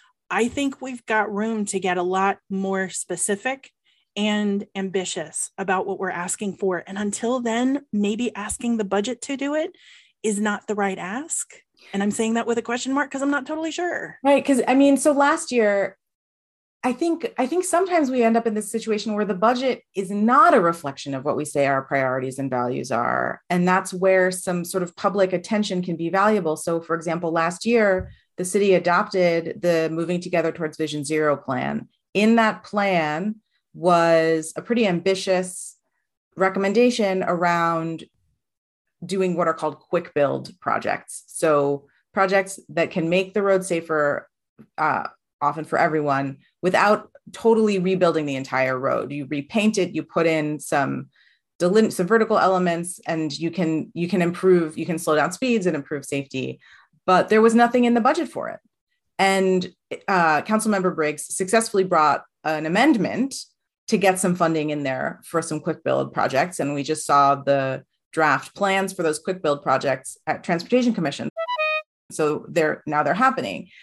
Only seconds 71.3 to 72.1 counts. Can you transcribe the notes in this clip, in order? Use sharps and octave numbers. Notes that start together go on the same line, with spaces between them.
E5
B5
D#5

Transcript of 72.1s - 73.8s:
So they're now they're happening.